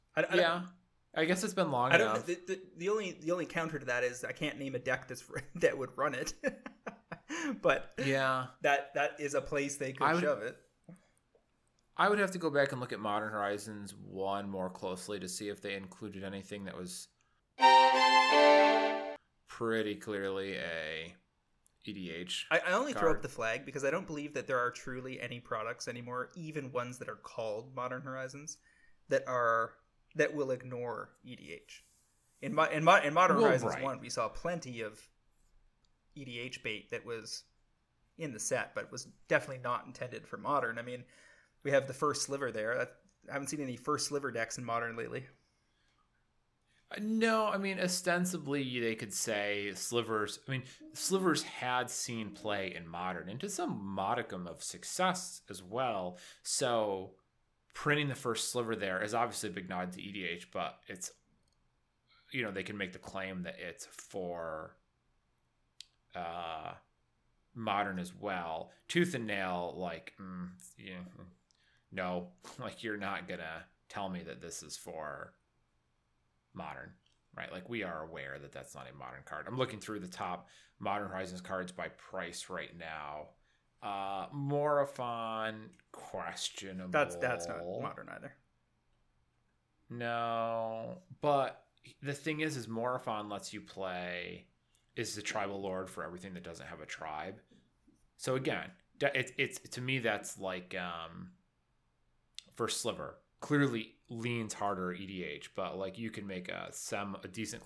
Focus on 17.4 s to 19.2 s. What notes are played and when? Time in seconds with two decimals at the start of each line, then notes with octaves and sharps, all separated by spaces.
17.60 C4 G4 G5 A#5
17.94 A5 C6
18.29 A3 D4 G4